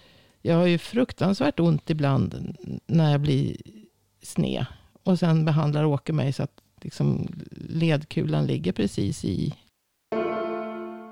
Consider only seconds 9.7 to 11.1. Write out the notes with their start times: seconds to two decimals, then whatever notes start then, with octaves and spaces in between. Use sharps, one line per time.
10.12 A3 F4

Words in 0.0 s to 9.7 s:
Jag har ju fruktansvärt ont ibland när jag blir sned. Och sen behandlar Åke mig så att liksom ledkulan ligger precis i